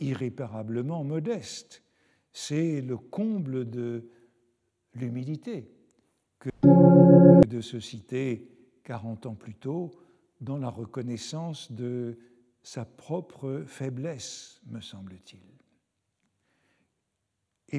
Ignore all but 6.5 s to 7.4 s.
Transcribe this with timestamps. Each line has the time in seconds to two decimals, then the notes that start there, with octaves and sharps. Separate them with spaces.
6.63 C#3 F3 C#4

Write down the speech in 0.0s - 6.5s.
irréparablement modeste. C'est le comble de l'humilité que